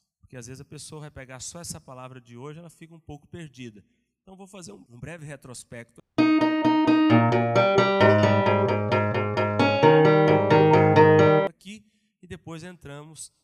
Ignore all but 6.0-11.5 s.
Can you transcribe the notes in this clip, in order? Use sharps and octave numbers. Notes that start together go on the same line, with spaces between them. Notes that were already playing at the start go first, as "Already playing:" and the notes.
D#4
D#4
D#4
D#4
A#2
A#2
G3
G3
G#2
G3
G#2
G#2
G#2
G#2
G#2
C#4
D#3
G3
G#2
D#3
G#2
D#3
G3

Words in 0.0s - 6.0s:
Porque às vezes a pessoa vai pegar só essa palavra de hoje, ela fica um pouco perdida. Então vou fazer um, um breve retrospecto